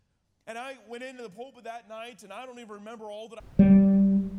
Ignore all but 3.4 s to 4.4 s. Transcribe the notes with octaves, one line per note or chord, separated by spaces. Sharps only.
G3